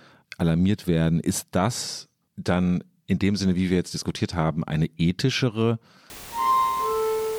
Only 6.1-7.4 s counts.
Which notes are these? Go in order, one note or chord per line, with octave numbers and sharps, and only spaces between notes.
A#5 C6
A4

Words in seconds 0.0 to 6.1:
alarmiert werden. Ist das dann in dem Sinne, wie wir jetzt diskutiert haben, eine ethischere